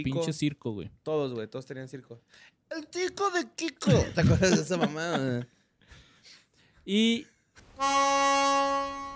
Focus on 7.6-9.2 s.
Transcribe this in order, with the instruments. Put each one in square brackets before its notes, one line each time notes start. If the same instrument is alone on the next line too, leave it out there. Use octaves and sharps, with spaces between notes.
[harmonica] C#4